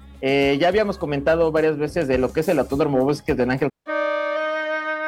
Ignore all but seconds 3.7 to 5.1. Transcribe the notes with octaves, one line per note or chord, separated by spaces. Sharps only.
D#4 D5
D#5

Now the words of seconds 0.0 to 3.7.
Eh, ya habíamos comentado varias veces de lo que es el Autódromo Bosques de Ángel,